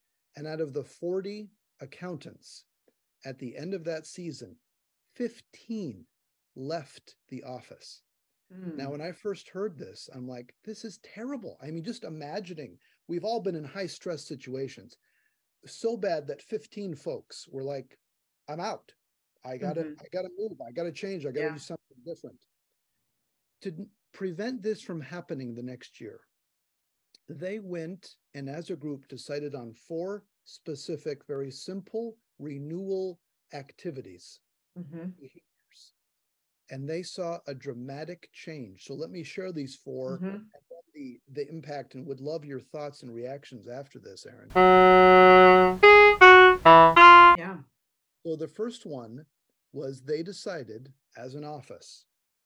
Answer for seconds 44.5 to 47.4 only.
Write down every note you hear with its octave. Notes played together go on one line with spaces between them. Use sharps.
F#3
G#4
F#4
E3
F4